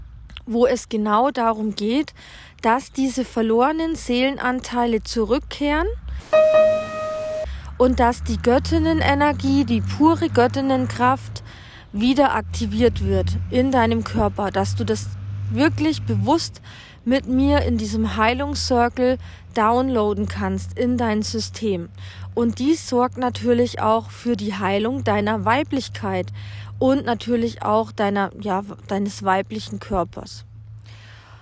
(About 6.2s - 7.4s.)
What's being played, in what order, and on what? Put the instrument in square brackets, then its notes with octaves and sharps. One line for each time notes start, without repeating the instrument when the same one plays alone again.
[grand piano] D#5
D#5